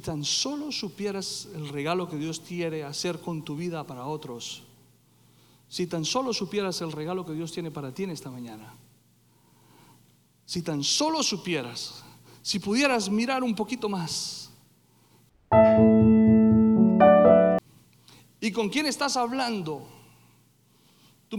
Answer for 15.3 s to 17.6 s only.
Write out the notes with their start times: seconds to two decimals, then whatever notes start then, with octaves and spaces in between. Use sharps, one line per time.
15.52 A2 E5 A5
15.77 A2
16.01 A2
16.27 A2
16.51 A2
16.76 F#3
17.00 D4 D5 F#5
17.24 F#3 B4 E5